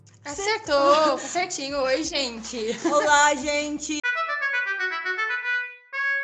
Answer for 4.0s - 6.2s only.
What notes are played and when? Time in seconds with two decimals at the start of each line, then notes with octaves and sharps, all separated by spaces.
4.04 B4
4.16 E5
4.29 D5
4.42 C#5
4.54 B4
4.66 G4
4.79 F#4
4.92 E4
5.05 F#4
5.18 A4
5.30 B4
5.43 B4
5.93 C#5